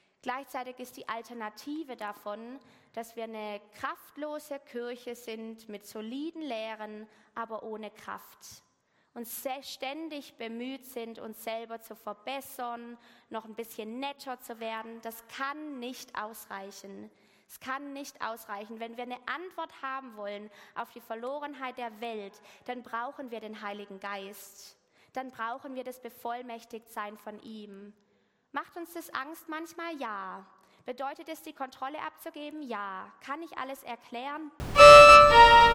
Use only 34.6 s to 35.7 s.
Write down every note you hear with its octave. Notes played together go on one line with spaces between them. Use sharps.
D5 E6
A#4 A#5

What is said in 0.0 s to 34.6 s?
Gleichzeitig ist die Alternative davon, dass wir eine kraftlose Kirche sind mit soliden Lehren, aber ohne Kraft. Und ständig bemüht sind, uns selber zu verbessern, noch ein bisschen netter zu werden. Das kann nicht ausreichen. Es kann nicht ausreichen. Wenn wir eine Antwort haben wollen auf die Verlorenheit der Welt, dann brauchen wir den Heiligen Geist. Dann brauchen wir das Bevollmächtigtsein von ihm. Macht uns das Angst manchmal? Ja. Bedeutet es, die Kontrolle abzugeben? Ja. Kann ich alles erklären?